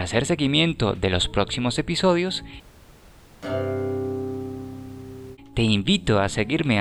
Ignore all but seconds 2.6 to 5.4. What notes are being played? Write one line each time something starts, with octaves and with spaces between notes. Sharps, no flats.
G2 C3 F5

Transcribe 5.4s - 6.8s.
te invito a seguirme